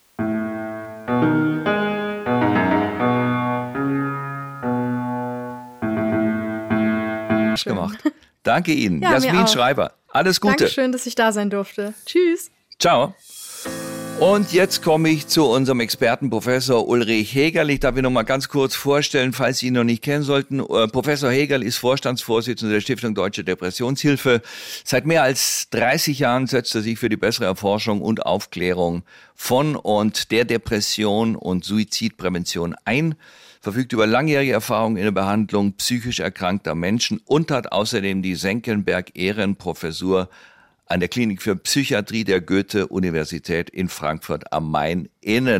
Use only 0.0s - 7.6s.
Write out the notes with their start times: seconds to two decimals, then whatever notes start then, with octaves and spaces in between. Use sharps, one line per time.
0.19 A2
1.08 B2
1.22 D#3
1.66 G#3
2.26 B2
2.41 G#2
2.55 F#2
2.71 G#2
3.00 B2
3.75 C#3
4.63 B2
5.82 A2
5.97 A2
6.12 A2
6.70 A2
7.30 A2